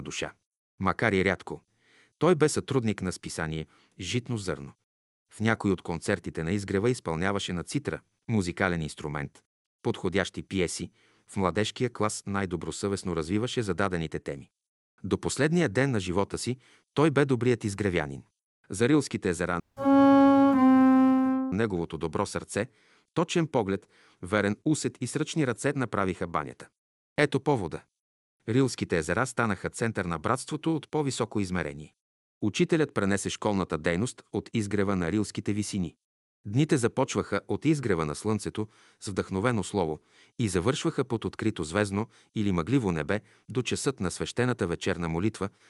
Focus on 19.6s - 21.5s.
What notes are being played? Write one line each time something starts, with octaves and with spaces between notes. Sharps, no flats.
C#4
C4